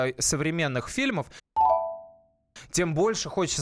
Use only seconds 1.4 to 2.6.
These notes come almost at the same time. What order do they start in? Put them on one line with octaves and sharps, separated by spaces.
A5 F#5 B5 E5